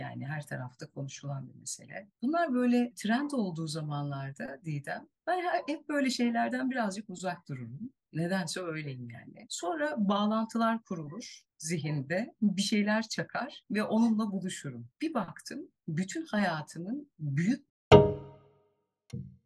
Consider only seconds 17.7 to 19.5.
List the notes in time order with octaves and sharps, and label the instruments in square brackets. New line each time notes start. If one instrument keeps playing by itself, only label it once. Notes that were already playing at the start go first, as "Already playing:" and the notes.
[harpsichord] G2 C#3 D#4 G#4